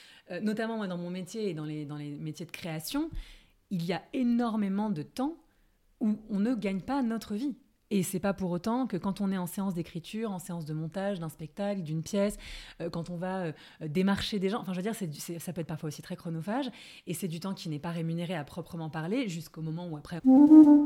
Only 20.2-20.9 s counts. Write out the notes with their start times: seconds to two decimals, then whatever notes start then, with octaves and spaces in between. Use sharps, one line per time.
20.25 C4
20.38 D4
20.48 D#4
20.64 D4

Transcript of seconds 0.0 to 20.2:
notamment moi dans mon métier et dans les, dans les métiers de création, il y a énormément de temps où on ne gagne pas notre vie. Et c'est pas pour autant que quand on est en séance d'écriture, en séance de montage d'un spectacle, d'une pièce, euh, quand on va euh, démarcher des gens, enfin je veux dire, ça peut être parfois aussi très chronophage, et c'est du temps qui n'est pas rémunéré à proprement parler, jusqu'au moment où après